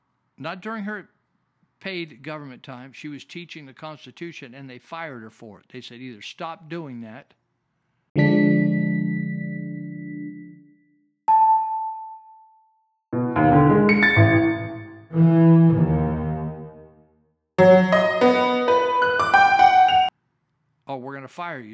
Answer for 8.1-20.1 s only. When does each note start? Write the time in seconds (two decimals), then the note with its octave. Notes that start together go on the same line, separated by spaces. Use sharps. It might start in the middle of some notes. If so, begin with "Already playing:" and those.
8.16 D3 F3 G#3 D4 B6
11.28 A5
13.13 B2
13.36 D#2
13.52 D3
13.69 G#3
13.89 C#7
14.03 A6
14.16 A1
15.15 E3
15.73 D#2
17.58 F#3
17.92 D#5
18.21 B3
18.68 B4
19.02 F#6
19.20 D6
19.34 G5
19.59 F#5
19.88 F7